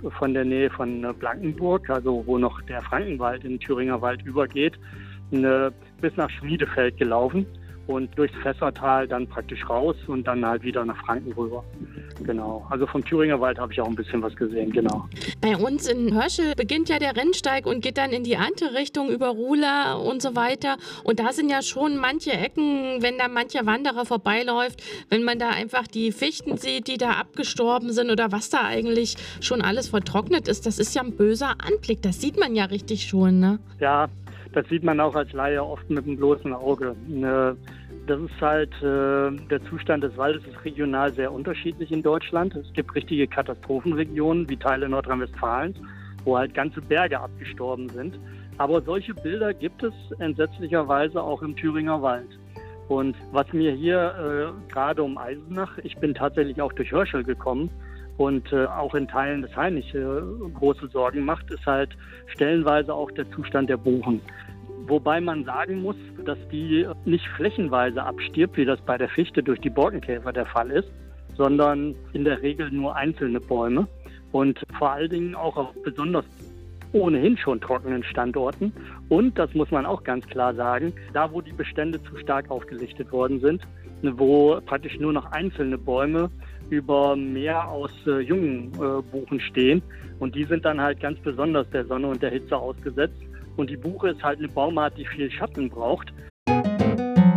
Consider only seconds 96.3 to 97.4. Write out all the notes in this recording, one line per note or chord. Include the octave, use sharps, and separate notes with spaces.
B2 B3 G#4 G#5
G#3 D#5
D#2 A2 G#3 C4 A4 F5
B3
F3 F#3